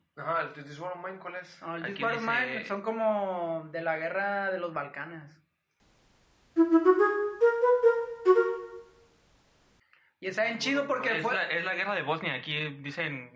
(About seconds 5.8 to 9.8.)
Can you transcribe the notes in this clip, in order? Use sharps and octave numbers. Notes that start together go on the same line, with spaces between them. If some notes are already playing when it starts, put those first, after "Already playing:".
E4
E4
F#4
G#4
A#4
B4
A#4
F#4
A#4